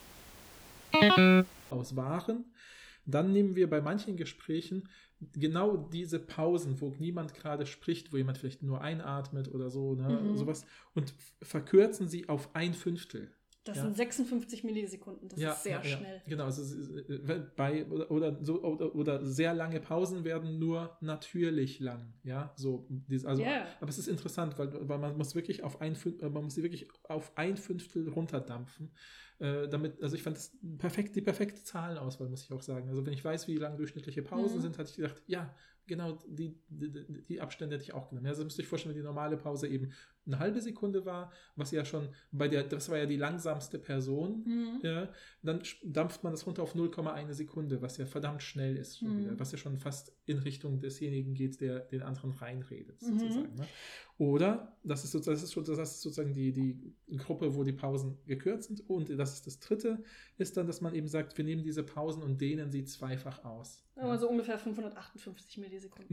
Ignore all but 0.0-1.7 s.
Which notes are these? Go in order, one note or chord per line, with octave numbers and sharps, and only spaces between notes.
D#4
G#3
F#4
F#3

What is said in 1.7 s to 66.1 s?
aus waren. Dann nehmen wir bei manchen Gesprächen genau diese Pausen, wo niemand gerade spricht, wo jemand vielleicht nur einatmet oder so, ne, Mhm. sowas, und verkürzen sie auf ein Fünftel. Das Ja. sind 56 Millisekunden. Das ist sehr schnell. Genau, also es ist, äh, bei oder, oder so oder, oder sehr lange Pausen werden nur natürlich lang, ja, so also Ja. aber es ist interessant, weil, weil man muss wirklich auf ein äh, man muss sie wirklich auf ein Fünftel runterdampfen, äh, damit also ich fand das perfekt die perfekte Zahlenauswahl, muss ich auch sagen. Also wenn ich weiß, wie lang durchschnittliche Pausen Mhm. sind, hatte ich gedacht, ja, genau die, die, die- Abstände hätte ich auch genommen. Also müsst ihr euch vorstellen, wenn die normale Pause eben eine halbe Sekunde war, was ja schon bei der das war ja die langsamste Person Mhm. ja, dann dampft man das runter auf 0,1 Sekunde, was ja verdammt schnell ist Mhm. wieder, was ja schon fast in Richtung desjenigen geht, der den anderen reinredet, Mhm. sozusagen. Ne? Oder, das ist, sozusagen, das, ist, das ist sozusagen die, die Gruppe, wo die Pausen gekürzt sind. Und das ist das dritte, ist dann, dass man eben sagt, wir nehmen diese Pausen und dehnen sie zweifach aus. Aber so ungefähr 558 Millisekunden.